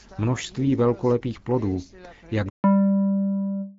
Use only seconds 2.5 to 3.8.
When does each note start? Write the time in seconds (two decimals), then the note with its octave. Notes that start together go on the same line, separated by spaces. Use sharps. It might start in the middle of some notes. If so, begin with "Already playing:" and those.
2.64 G3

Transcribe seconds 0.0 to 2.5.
množství velkolepých plodů, jak